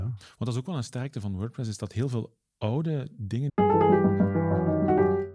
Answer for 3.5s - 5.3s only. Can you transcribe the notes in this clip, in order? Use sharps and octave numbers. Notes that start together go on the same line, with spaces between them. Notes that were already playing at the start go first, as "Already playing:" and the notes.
G2 G#4
E3 A4
G#4
G3 G4
G2
G2
E3
F#2
D#3
G3
F#4
F#2 G4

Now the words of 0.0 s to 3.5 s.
Want dat is ook wel een sterkte van WordPress, is dat heel veel oude dingen